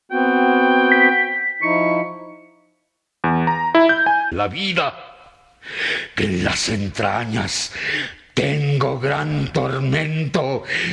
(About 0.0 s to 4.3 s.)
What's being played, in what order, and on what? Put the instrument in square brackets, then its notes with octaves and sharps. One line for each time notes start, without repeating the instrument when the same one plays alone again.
[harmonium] B3 C4 F#4 [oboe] G5
[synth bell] B6
[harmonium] F3 D#4 E4 [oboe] C#6
[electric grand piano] E2
A#5
E4
G6
G#5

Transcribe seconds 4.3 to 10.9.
la vida. Que en las entrañas tengo gran tormento